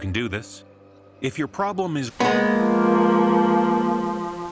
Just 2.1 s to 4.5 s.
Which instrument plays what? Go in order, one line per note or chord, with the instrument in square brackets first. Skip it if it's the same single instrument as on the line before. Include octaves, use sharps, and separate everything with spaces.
[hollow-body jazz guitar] G#3 B3 [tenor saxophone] A#3
[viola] F3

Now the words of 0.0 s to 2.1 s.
can do this. If your problem is